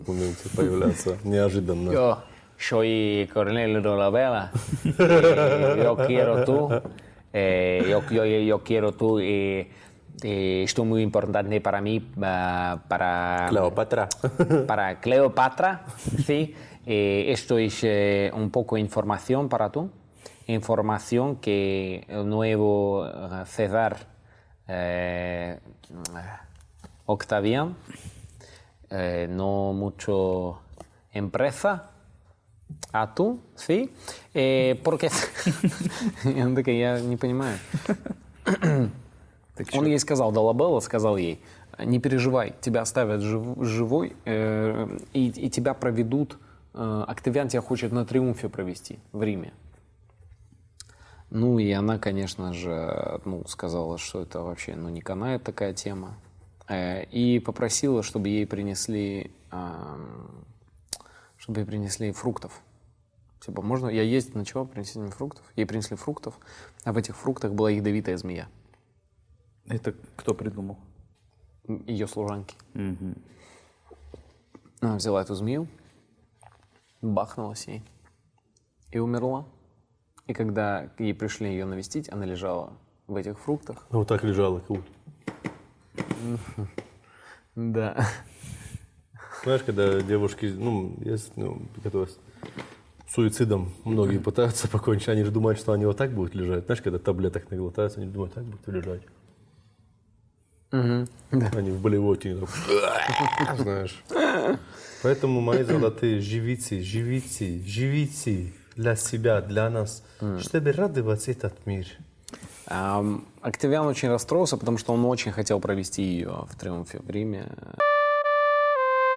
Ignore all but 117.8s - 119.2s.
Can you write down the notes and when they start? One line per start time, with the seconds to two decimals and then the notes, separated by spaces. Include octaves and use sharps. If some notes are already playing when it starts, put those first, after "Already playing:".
Already playing: D5
118.24 D5
118.76 C5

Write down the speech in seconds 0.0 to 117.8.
в моменте появляться неожиданно? Soy Cornelio Dolabella. Yo quiero tú. yo, yo, yo quiero tú. esto es muy importante para mí, para, Клеопатра. para Cleopatra. Sí. Eh, esto es eh, un poco de información para tú. Información que el nuevo eh, César eh, Octavian, eh, no mucho empresa, а tú, sí, Eh, porque... Она такая, я не понимаю. Он ей сказал, Долабелла сказал ей, не переживай, тебя оставят жив- живой, э, и, и тебя проведут, э, Октавиан тебя хочет на триумфе провести в Риме. Ну и она, конечно же, ну, сказала, что это вообще ну, не канает такая тема. Э, и попросила, чтобы ей принесли, чтобы ей принесли фруктов. Типа, можно, я есть ночевал, принесли мне фруктов. Ей принесли фруктов, а в этих фруктах была ядовитая змея. Это кто придумал? Ее служанки. Она взяла эту змею, бахнулась ей и умерла. И когда ей пришли ее навестить, она лежала в этих фруктах. Ну, вот так лежала. как. Да. Знаешь, когда девушки, ну, есть, ну, которые с суицидом многие пытаются покончить, они же думают, что они вот так будут лежать. Знаешь, когда таблеток наглотаются, они думают, так будут лежать. Они в болевоте, они так, знаешь. Поэтому, мои золотые, живите, живите, живите для себя, для нас, чтобы радовать этот мир. Октавиан очень расстроился, потому что он очень хотел провести ее в Триумфе в Риме.